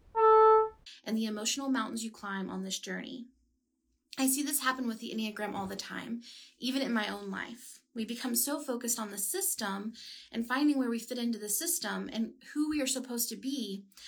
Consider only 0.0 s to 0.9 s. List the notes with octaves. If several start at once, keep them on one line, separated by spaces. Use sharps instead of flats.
A4